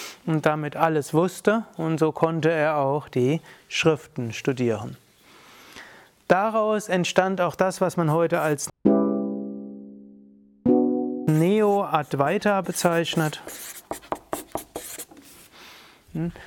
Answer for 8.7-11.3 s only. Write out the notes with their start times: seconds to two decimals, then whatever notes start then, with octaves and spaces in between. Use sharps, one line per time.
8.85 G#3 C#4 E4 G4 B4
10.66 B3 D4 F#4